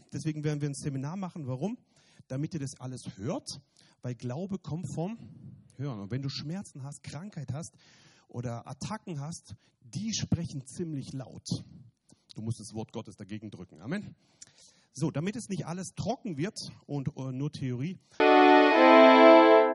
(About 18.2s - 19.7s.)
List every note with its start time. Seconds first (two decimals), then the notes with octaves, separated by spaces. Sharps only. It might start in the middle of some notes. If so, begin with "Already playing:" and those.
Already playing: D4 F#4 A4 D#5
18.73 C4 E4 A4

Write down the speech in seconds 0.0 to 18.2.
Deswegen werden wir ein Seminar machen. Warum? Damit ihr das alles hört. Weil Glaube kommt vom Hören. Und wenn du Schmerzen hast, Krankheit hast oder Attacken hast, die sprechen ziemlich laut. Du musst das Wort Gottes dagegen drücken. Amen. So, damit es nicht alles trocken wird und uh, nur Theorie,